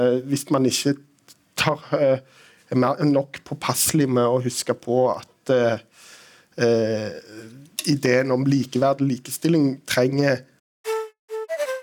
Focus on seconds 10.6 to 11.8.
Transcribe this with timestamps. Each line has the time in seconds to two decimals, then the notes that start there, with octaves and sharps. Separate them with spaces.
10.86 A4
11.30 A4
11.49 E5
11.58 D5
11.67 C5